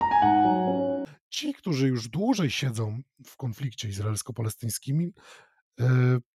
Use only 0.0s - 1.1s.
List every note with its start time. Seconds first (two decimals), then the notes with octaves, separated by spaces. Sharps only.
0.01 A#5
0.11 G#5
0.22 G#2 F#5
0.44 F#3
0.67 C#4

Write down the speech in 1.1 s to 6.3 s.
Ci, którzy już dłużej siedzą w konflikcie izraelsko-palestyńskim, e,